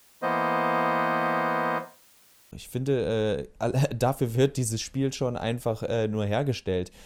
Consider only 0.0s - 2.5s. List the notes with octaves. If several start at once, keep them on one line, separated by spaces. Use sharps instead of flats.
E3 A#3 B3 C5 D#5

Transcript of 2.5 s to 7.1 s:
Ich finde, äh, dafür wird dieses Spiel schon einfach äh, nur hergestellt.